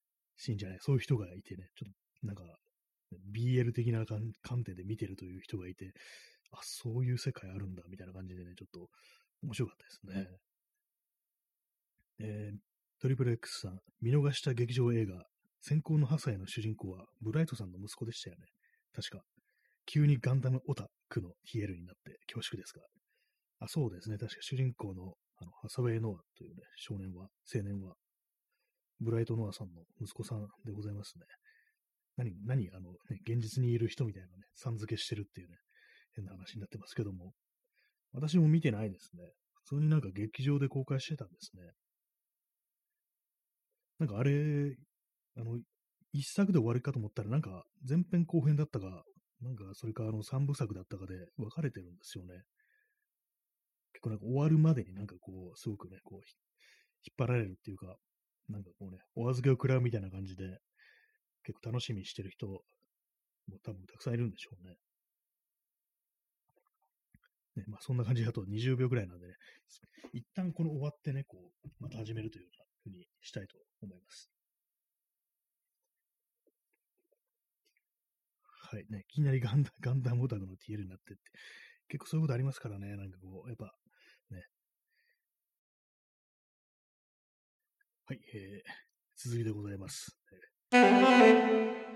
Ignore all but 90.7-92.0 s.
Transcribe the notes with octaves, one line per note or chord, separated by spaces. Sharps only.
B3
G3
B3
C4
B3
A3